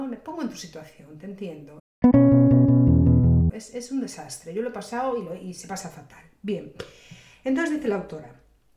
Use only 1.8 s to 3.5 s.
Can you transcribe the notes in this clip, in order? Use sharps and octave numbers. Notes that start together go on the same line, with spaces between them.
B3
B2 C#4
B2
B2
B2
E2
B2
E2